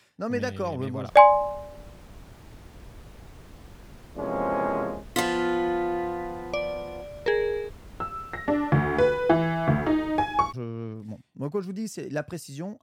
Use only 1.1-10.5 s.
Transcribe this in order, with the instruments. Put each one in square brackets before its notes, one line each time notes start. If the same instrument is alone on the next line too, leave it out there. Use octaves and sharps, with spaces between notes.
[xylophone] D5 G#5 C6
[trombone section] E2 C3 F3 G#3 A#3 C#4
[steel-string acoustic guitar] F3 B3 F4 [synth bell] B6
[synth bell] D5
G#4 A#4
[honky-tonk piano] E6
A#6
D4
D2
B4
E3
D2
D#4
G#5
C#6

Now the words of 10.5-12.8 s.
je... bon. moi, quand je vous dis, c'est la précision.